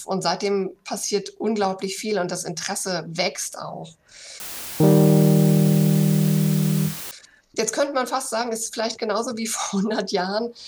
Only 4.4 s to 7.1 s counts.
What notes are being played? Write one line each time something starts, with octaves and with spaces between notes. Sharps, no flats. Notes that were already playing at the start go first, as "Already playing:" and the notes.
D#3 G3